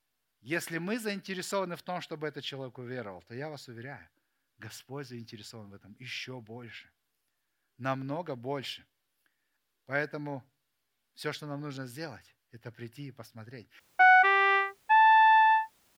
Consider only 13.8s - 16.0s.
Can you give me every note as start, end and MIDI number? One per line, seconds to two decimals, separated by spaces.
14.00 14.20 78
14.24 14.66 67
14.90 15.60 81